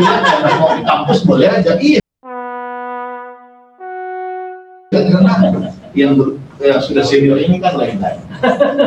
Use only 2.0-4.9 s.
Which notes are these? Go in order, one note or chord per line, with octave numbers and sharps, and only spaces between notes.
B3
F#4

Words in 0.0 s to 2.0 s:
bilang kalau mau di kampus boleh aja. Iya